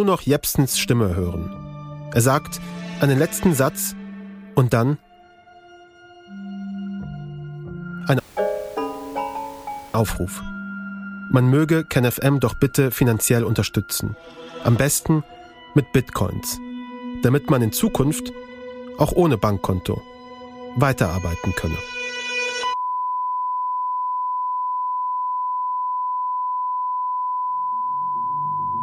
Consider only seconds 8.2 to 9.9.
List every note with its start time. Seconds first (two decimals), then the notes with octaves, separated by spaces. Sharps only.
8.37 G#4 C5 D5 D#5 G#5
8.77 C#4 D4 A4 B5
9.16 C#5 G#5 A#5 B5
9.35 A5
9.67 G#5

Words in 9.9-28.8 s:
Aufruf. Man möge KenFM doch bitte finanziell unterstützen. Am besten mit Bitcoins, damit man in Zukunft auch ohne Bankkonto weiterarbeiten könne.